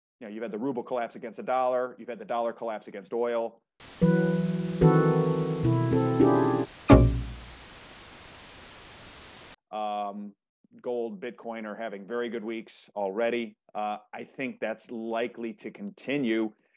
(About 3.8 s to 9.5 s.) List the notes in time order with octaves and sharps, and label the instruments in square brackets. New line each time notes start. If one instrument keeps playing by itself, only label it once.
[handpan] E3 F#3 B4
D#3 E3 C4 F#4 A4 B4
B2 E4
C4 A4
C#4 D4 E4 F4 G4 G#4
[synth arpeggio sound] A#1 B2 G#3 C#4 D6 D7